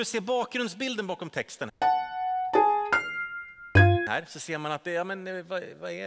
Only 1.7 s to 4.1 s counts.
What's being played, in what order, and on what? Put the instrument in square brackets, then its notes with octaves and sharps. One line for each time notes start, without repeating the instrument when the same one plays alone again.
[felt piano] F#5 A5
G#4 A5
F6 C7
[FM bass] G2 [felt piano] F4 G#6 D#7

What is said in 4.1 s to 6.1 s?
här, så ser man att det, ja, men, eh, vad, vad är